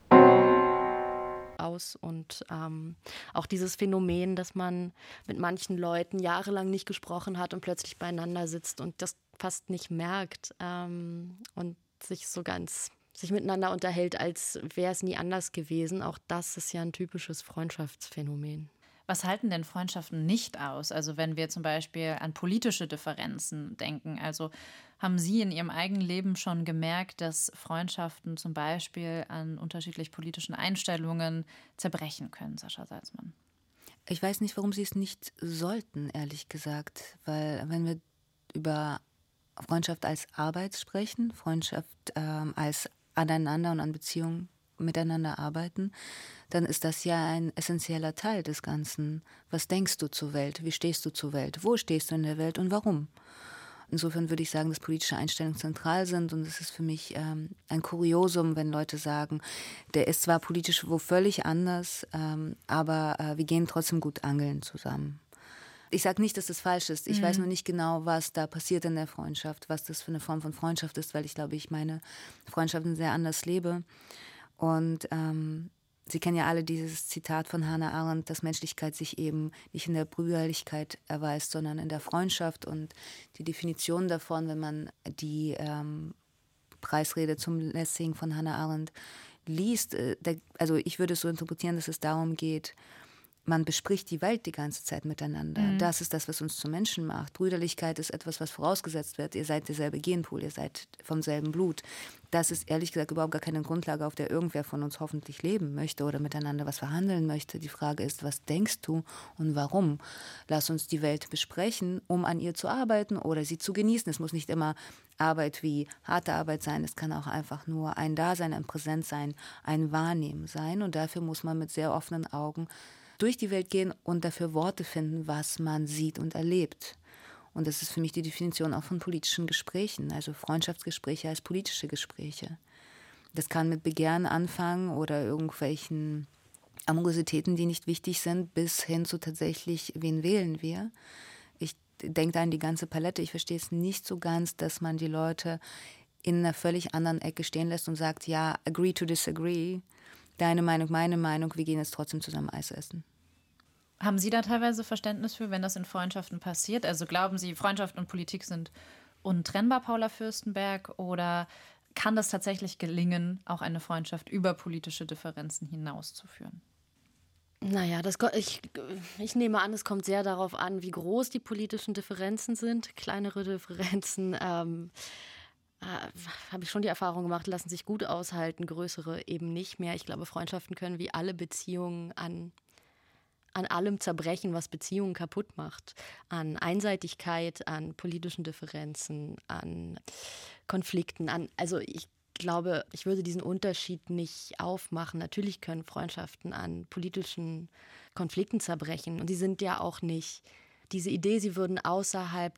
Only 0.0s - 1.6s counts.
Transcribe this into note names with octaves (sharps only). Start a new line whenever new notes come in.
B2 F#3 C4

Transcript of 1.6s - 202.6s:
aus. Und ähm, auch dieses Phänomen, dass man mit manchen Leuten jahrelang nicht gesprochen hat und plötzlich beieinander sitzt und das fast nicht merkt ähm, und sich so ganz sich miteinander unterhält, als wäre es nie anders gewesen. Auch das ist ja ein typisches Freundschaftsphänomen. Was halten denn Freundschaften nicht aus? Also wenn wir zum Beispiel an politische Differenzen denken. Also haben Sie in Ihrem eigenen Leben schon gemerkt, dass Freundschaften zum Beispiel an unterschiedlich politischen Einstellungen zerbrechen können, Sascha Salzmann? Ich weiß nicht, warum Sie es nicht sollten, ehrlich gesagt. Weil wenn wir über Freundschaft als Arbeit sprechen, Freundschaft ähm, als aneinander und an Beziehungen miteinander arbeiten, dann ist das ja ein essentieller Teil des Ganzen. Was denkst du zur Welt? Wie stehst du zur Welt? Wo stehst du in der Welt und warum? Insofern würde ich sagen, dass politische Einstellungen zentral sind und es ist für mich ähm, ein Kuriosum, wenn Leute sagen, der ist zwar politisch wo völlig anders, ähm, aber äh, wir gehen trotzdem gut angeln zusammen. Ich sage nicht, dass das falsch ist. Ich mhm. weiß nur nicht genau, was da passiert in der Freundschaft, was das für eine Form von Freundschaft ist, weil ich glaube, ich meine Freundschaften sehr anders lebe. Und ähm, Sie kennen ja alle dieses Zitat von Hannah Arendt, dass Menschlichkeit sich eben nicht in der Brüderlichkeit erweist, sondern in der Freundschaft. Und die Definition davon, wenn man die ähm, Preisrede zum Lessing von Hannah Arendt liest, äh, der, also ich würde es so interpretieren, dass es darum geht, man bespricht die Welt die ganze Zeit miteinander. Mhm. Das ist das, was uns zu Menschen macht. Brüderlichkeit ist etwas, was vorausgesetzt wird. Ihr seid derselbe Genpool, ihr seid vom selben Blut. Das ist ehrlich gesagt überhaupt gar keine Grundlage, auf der irgendwer von uns hoffentlich leben möchte oder miteinander was verhandeln möchte. Die Frage ist, was denkst du und warum? Lass uns die Welt besprechen, um an ihr zu arbeiten oder sie zu genießen. Es muss nicht immer Arbeit wie harte Arbeit sein. Es kann auch einfach nur ein Dasein, ein Präsent sein, ein Wahrnehmen sein. Und dafür muss man mit sehr offenen Augen durch die Welt gehen und dafür Worte finden, was man sieht und erlebt. Und das ist für mich die Definition auch von politischen Gesprächen, also Freundschaftsgespräche als politische Gespräche. Das kann mit Begehren anfangen oder irgendwelchen Amorositäten, die nicht wichtig sind, bis hin zu tatsächlich, wen wählen wir. Ich denke da an die ganze Palette. Ich verstehe es nicht so ganz, dass man die Leute in einer völlig anderen Ecke stehen lässt und sagt, ja, agree to disagree. Deine Meinung, meine Meinung, wir gehen jetzt trotzdem zusammen Eis essen. Haben Sie da teilweise Verständnis für, wenn das in Freundschaften passiert? Also glauben Sie, Freundschaft und Politik sind untrennbar, Paula Fürstenberg? Oder kann das tatsächlich gelingen, auch eine Freundschaft über politische Differenzen hinauszuführen? Naja, das, ich, ich nehme an, es kommt sehr darauf an, wie groß die politischen Differenzen sind. Kleinere Differenzen ähm, äh, habe ich schon die Erfahrung gemacht, lassen sich gut aushalten, größere eben nicht mehr. Ich glaube, Freundschaften können wie alle Beziehungen an an allem zerbrechen, was Beziehungen kaputt macht. An Einseitigkeit, an politischen Differenzen, an Konflikten, an, also ich glaube, ich würde diesen Unterschied nicht aufmachen. Natürlich können Freundschaften an politischen Konflikten zerbrechen und sie sind ja auch nicht diese Idee, sie würden außerhalb